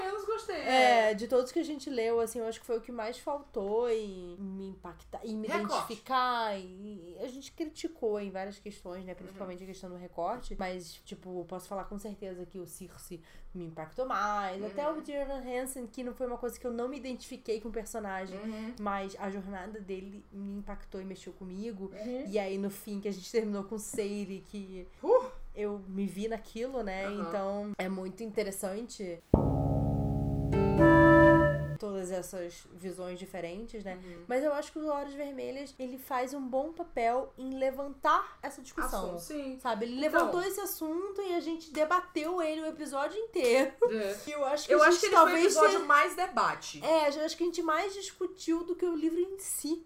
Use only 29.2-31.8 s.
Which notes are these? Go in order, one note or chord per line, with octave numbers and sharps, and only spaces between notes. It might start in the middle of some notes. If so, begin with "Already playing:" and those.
G#1 C#2
G3 A4
D2 E4 D5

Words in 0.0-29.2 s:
eu menos gostei. É, é, de todos que a gente leu, assim, eu acho que foi o que mais faltou em me impactar, em me recorte. identificar. E a gente criticou em várias questões, né? Principalmente uhum. a questão do recorte. Mas, tipo, posso falar com certeza que o Circe me impactou mais. Uhum. Até o Jordan Hansen, que não foi uma coisa que eu não me identifiquei com o personagem, uhum. mas a jornada dele me impactou e mexeu comigo. Uhum. E aí, no fim, que a gente terminou com Seire, que. Uh! Eu me vi naquilo, né? Uhum. Então é muito interessante